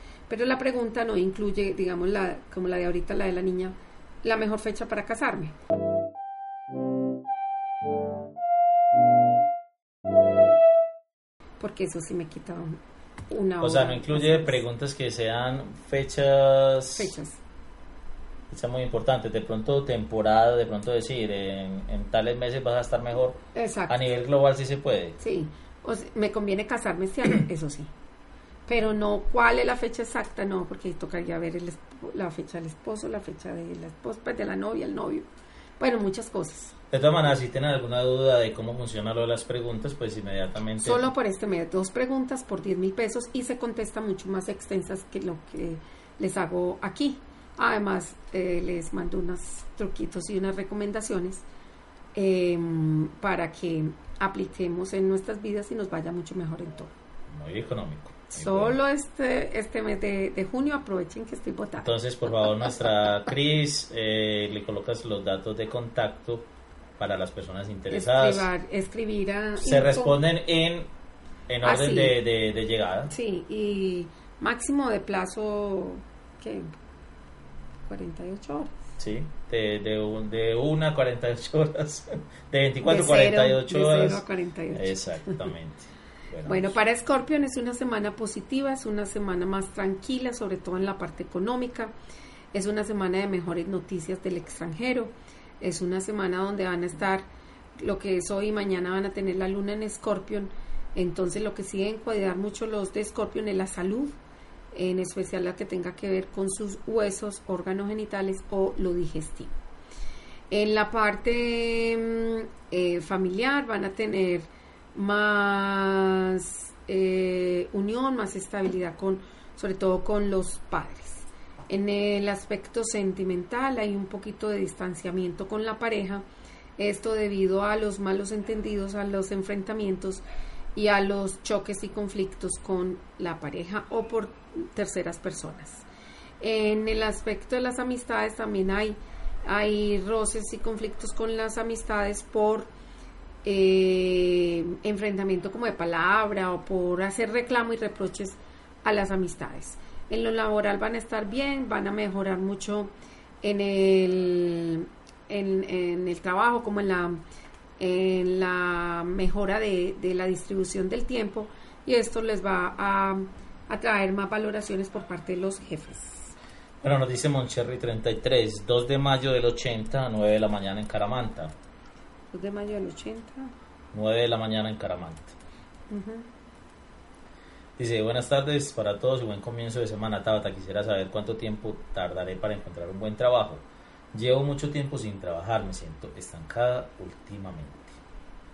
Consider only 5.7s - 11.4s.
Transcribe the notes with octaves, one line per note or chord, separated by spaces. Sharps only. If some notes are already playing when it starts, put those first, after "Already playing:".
Already playing: G2 E3 A3 E4 E5
G5
C3 G3 C4 E4
G5
G2 D3 A3
F5
B2 A3 D4
G2 F3 A3 E4 E5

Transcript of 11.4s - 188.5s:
porque eso sí me quita o sea, no incluye preguntas que sean fechas. Fechas. Fecha muy importante. De pronto, temporada, de pronto decir, en, tales meses vas a estar mejor. Exacto. A nivel global sí se puede. Sí. O me conviene casarme este año, eso sí. Pero no cuál es la fecha exacta, no, porque tocaría ver la fecha del esposo, la fecha de la esposa, pues, de la novia, el novio. Bueno, muchas cosas. De todas maneras, si tienen alguna duda de cómo funciona lo de las preguntas, pues inmediatamente... Solo por este medio, dos preguntas por 10 mil pesos y se contesta mucho más extensas que lo que les hago aquí. Además, eh, les mando unos truquitos y unas recomendaciones em, para que apliquemos en nuestras vidas y nos vaya mucho mejor en todo. Muy económico. Solo este, este mes de, junio aprovechen que estoy votando. Entonces, por favor, nuestra Cris, eh, le colocas los datos de contacto para las personas interesadas. escribir a... Se responden en, en ah, orden de, de, llegada. Sí, y máximo de plazo, ¿qué? 48 horas. Sí, de, de, de 1 a 48 horas, de 24 a 48 horas. De 0 a 48. Exactamente. Bueno, para Scorpion es una semana positiva, es una semana más tranquila, sobre todo en la parte económica. Es una semana de mejores noticias del extranjero es una semana donde van a estar, lo que es hoy y mañana van a tener la luna en Escorpión. Entonces lo que sí deben cuidar mucho los de Escorpión es la salud, en especial la que tenga que ver con sus huesos, órganos genitales o lo digestivo. En la parte mm, eh, familiar van a tener más eh, unión, más estabilidad con, sobre todo con los padres. En el aspecto sentimental hay un poquito de distanciamiento con la pareja, esto debido a los malos entendidos, a los enfrentamientos y a los choques y conflictos con la pareja o por terceras personas. En el aspecto de las amistades también hay, hay roces y conflictos con las amistades por eh, enfrentamiento como de palabra o por hacer reclamo y reproches a las amistades en lo laboral van a estar bien, van a mejorar mucho en el, en, el trabajo, como en la, en la mejora de, la distribución del tiempo y esto les va a, a traer más valoraciones por parte de los jefes. Bueno, nos dice Moncherry 33, 2 de mayo del 80 a 9 de la mañana en Caramanta. 2 de mayo del 80. 9 de la mañana en Caramanta. Ujú. Dice, buenas tardes para todos y buen comienzo de semana, Tabata. Quisiera saber cuánto tiempo tardaré para encontrar un buen trabajo. Llevo mucho tiempo sin trabajar, me siento estancada últimamente.